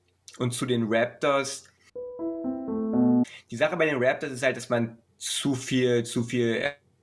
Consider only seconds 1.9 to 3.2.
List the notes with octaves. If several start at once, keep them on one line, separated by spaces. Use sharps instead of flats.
B4
E4
C4
A3
B2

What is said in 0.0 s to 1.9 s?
und zu den Raptors.